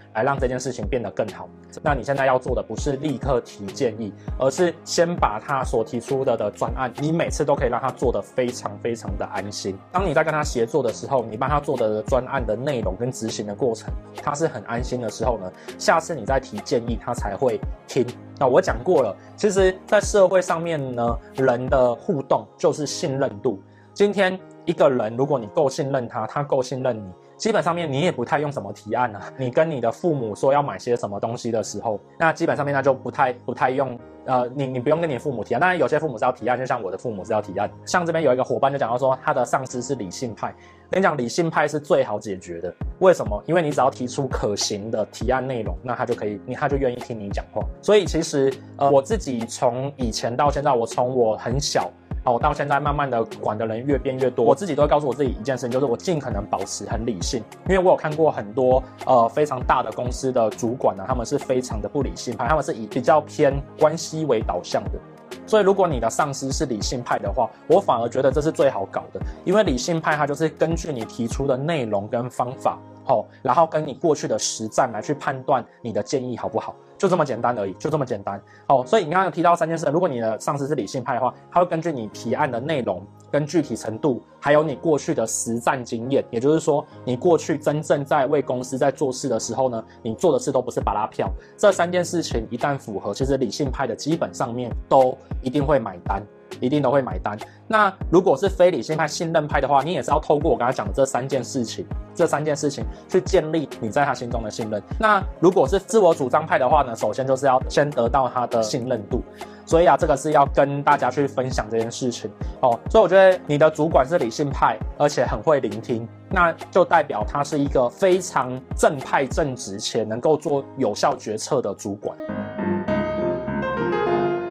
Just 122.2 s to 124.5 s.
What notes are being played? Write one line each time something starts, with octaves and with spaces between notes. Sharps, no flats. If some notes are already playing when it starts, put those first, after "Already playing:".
Already playing: D#4
G#1
G2 F3
C#2 D#4
C3 F3
C#2
C5
C3 F3 A#4
G#4
G1 F4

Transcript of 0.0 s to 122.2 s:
来让这件事情变得更好。那你现在要做的不是立刻提建议，而是先把他所提出的的专案，你每次都可以让他做的非常非常的安心。当你在跟他协作的时候，你帮他做的专案的内容跟执行的过程，他是很安心的时候呢，下次你再提建议，他才会听。那我讲过了，其实在社会上面呢，人的互动就是信任度。今天一个人，如果你够信任他，他够信任你。基本上面你也不太用什么提案啊，你跟你的父母说要买些什么东西的时候，那基本上面那就不太不太用，呃，你你不用跟你父母提案。当然有些父母是要提案，就像我的父母是要提案。像这边有一个伙伴就讲到说，他的上司是理性派，跟你讲理性派是最好解决的。为什么？因为你只要提出可行的提案内容，那他就可以，你他就愿意听你讲话。所以其实呃，我自己从以前到现在，我从我很小。好，我到现在慢慢的管的人越变越多，我自己都会告诉我自己一件事情，就是我尽可能保持很理性，因为我有看过很多呃非常大的公司的主管呢，他们是非常的不理性派，他们是以比较偏关系为导向的，所以如果你的上司是理性派的话，我反而觉得这是最好搞的，因为理性派他就是根据你提出的内容跟方法。好，然后跟你过去的实战来去判断你的建议好不好，就这么简单而已，就这么简单。好，所以你刚刚提到三件事，如果你的上司是理性派的话，他会根据你提案的内容跟具体程度，还有你过去的实战经验，也就是说，你过去真正在为公司在做事的时候呢，你做的事都不是巴拉票。这三件事情一旦符合，其实理性派的基本上面都一定会买单。一定都会买单。那如果是非理性派、信任派的话，你也是要透过我刚才讲的这三件事情，这三件事情去建立你在他心中的信任。那如果是自我主张派的话呢，首先就是要先得到他的信任度。所以啊，这个是要跟大家去分享这件事情哦。所以我觉得你的主管是理性派，而且很会聆听，那就代表他是一个非常正派、正直且能够做有效决策的主管。